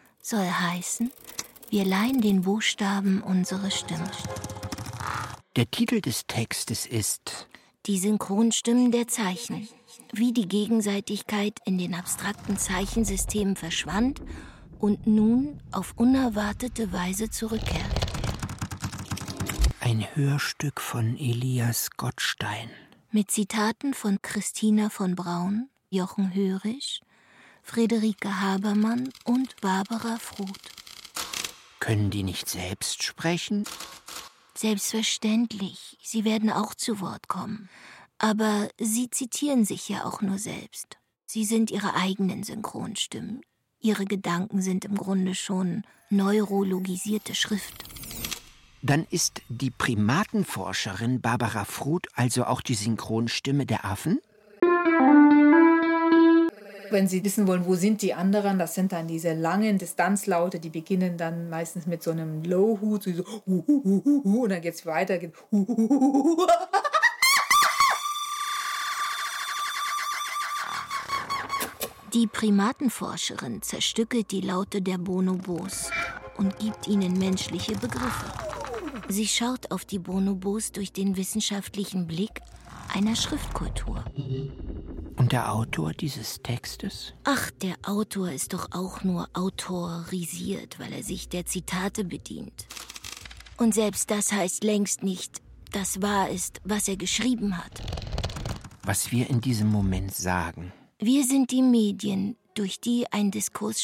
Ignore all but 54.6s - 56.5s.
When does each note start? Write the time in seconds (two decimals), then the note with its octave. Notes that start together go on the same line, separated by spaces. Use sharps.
54.62 F4
54.85 E4
55.00 C4
55.08 D4
55.31 D4
55.52 E4
55.82 E4
56.12 E4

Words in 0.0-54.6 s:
Soll heißen, wir leihen den Buchstaben unsere Stimme. Der Titel des Textes ist Die Synchronstimmen der Zeichen. Wie die Gegenseitigkeit in den abstrakten Zeichensystemen verschwand und nun auf unerwartete Weise zurückkehrt. ein Hörstück von Elias Gottstein. Mit Zitaten von Christina von Braun, Jochen Hörisch, Friederike Habermann und Barbara Fruth. Können die nicht selbst sprechen? Selbstverständlich, sie werden auch zu Wort kommen. Aber sie zitieren sich ja auch nur selbst. Sie sind ihre eigenen Synchronstimmen. Ihre Gedanken sind im Grunde schon neurologisierte Schrift. Dann ist die Primatenforscherin Barbara Fruth also auch die Synchronstimme der Affen?